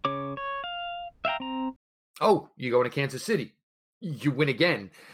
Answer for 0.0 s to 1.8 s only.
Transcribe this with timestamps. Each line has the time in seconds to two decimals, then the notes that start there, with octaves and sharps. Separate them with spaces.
0.05 C#3 C#5 D6
0.37 C#5
0.64 F5
1.25 E5 F5 G5 A#5
1.40 C4 A#5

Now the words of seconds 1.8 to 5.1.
Oh, you go into Kansas City, you win again.